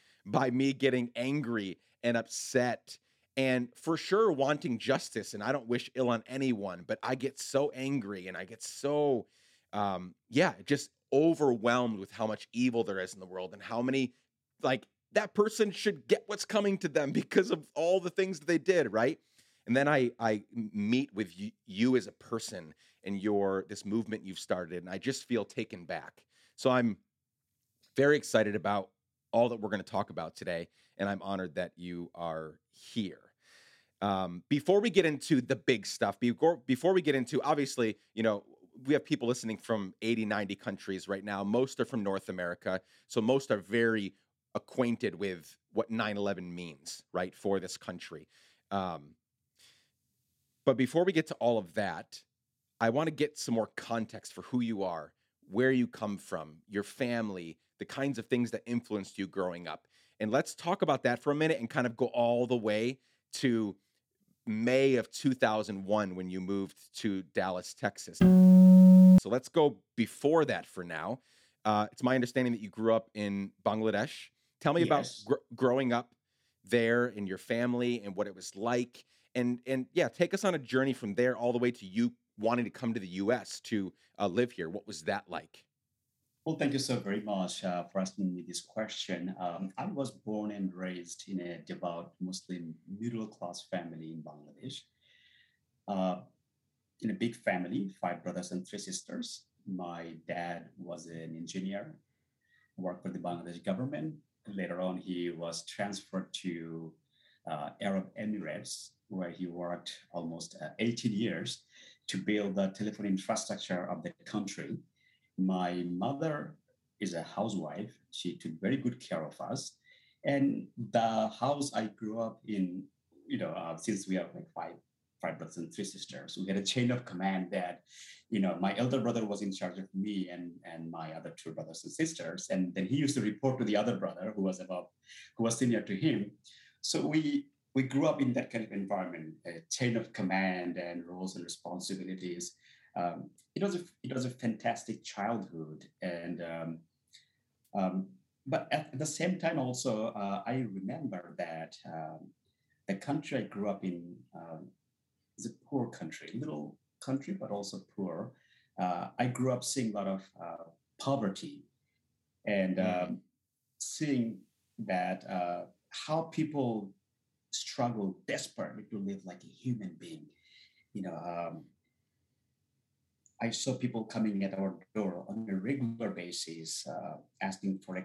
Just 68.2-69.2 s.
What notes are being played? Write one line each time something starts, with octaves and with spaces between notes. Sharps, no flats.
F#3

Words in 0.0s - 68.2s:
by me getting angry and upset and for sure wanting justice. And I don't wish ill on anyone, but I get so angry and I get so, um, yeah, just overwhelmed with how much evil there is in the world and how many, like, that person should get what's coming to them because of all the things that they did, right? And then I I meet with you, you as a person and your this movement you've started, and I just feel taken back. So I'm very excited about all that we're going to talk about today, and I'm honored that you are here. Um, before we get into the big stuff, before before we get into obviously, you know, we have people listening from 80, 90 countries right now. Most are from North America, so most are very acquainted with what 9/11 means, right, for this country. Um, but before we get to all of that, I want to get some more context for who you are, where you come from, your family, the kinds of things that influenced you growing up. And let's talk about that for a minute and kind of go all the way to May of 2001 when you moved to Dallas, Texas.